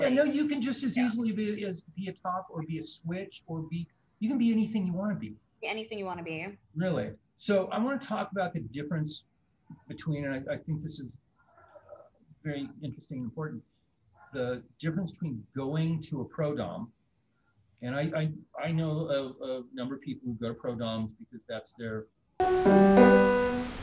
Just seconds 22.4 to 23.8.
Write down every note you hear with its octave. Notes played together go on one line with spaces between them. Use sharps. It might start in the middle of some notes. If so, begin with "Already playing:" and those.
Already playing: F#4
G3
B3